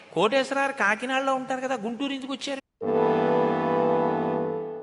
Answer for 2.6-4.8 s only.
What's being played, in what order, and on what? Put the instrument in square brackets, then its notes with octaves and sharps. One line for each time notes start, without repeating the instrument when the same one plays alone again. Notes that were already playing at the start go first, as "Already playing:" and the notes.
[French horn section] G2 E3 A#3 B3 A4